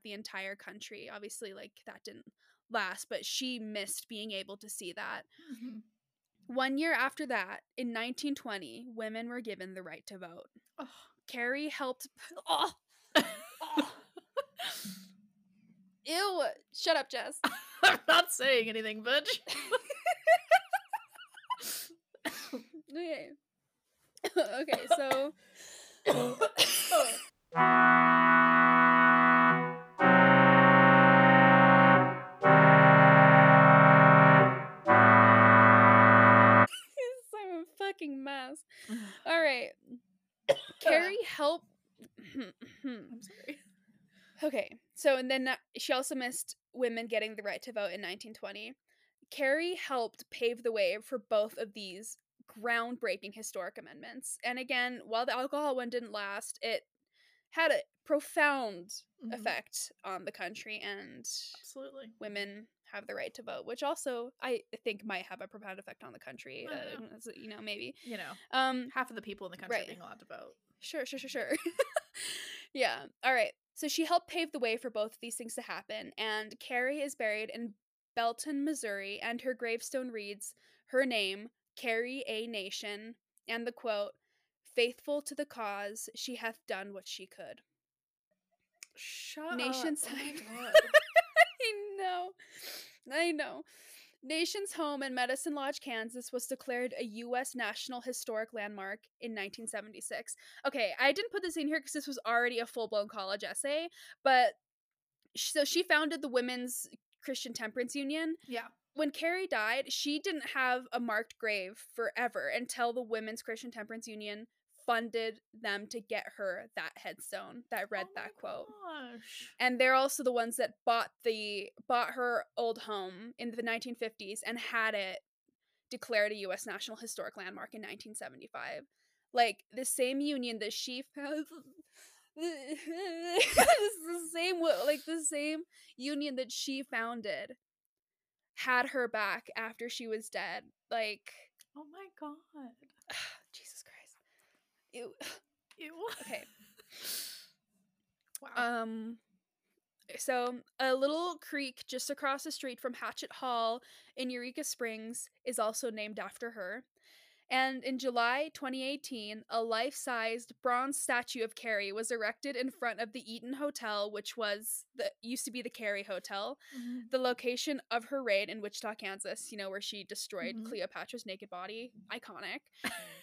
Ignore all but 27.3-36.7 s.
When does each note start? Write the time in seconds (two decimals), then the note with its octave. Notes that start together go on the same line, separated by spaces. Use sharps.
27.54 E3 B3 F#4
29.99 C3 F#3 C4 D#4 F#4
32.43 C3 D#3 G3 C4 F#4
34.87 A2 G3 B3 F#4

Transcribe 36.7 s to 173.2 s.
a fucking mess. All right. Carrie helped. I'm sorry. okay, so and then she also missed women getting the right to vote in 1920. Carrie helped pave the way for both of these groundbreaking historic amendments. And again, while the alcohol one didn't last, it had a profound Mhm. effect on the country and Absolutely. women have the right to vote, which also I think might have a profound effect on the country. Uh, know. you know, maybe. You know, Um, half of the people in the country Right. being allowed to vote. Sure, sure, sure, sure. yeah. All right. So she helped pave the way for both of these things to happen, and Carrie is buried in Belton, Missouri, and her gravestone reads her name, Carrie A. Nation, and the quote, faithful to the cause, she hath done what she could. Shut Nation's- up. Oh God. I know. I know. Nation's home in Medicine Lodge, Kansas was declared a U.S. National Historic Landmark in 1976. Okay, I didn't put this in here because this was already a full blown college essay, but so she founded the Women's Christian Temperance Union. yeah. When Carrie died, she didn't have a marked grave forever until the Women's Christian Temperance Union funded them to get her that headstone that read Oh my that quote Gosh. and they're also the ones that bought the bought her old home in the 1950s and had it declared a U.S. National Historic Landmark in 1975. Like the same union that she found. the same like the same union that she founded had her back after she was dead like Oh my God. jesus christ Ew. Ew. okay Wow. Um so a little creek just across the street from Hatchet Hall in Eureka Springs is also named after her. And in July 2018, a life-sized bronze statue of Carrie was erected in front of the Eaton Hotel, which was the used to be the Carey Hotel, Mhm. the location of her raid in Wichita, Kansas, you know, where she destroyed Mhm. Cleopatra's naked body. Iconic. Who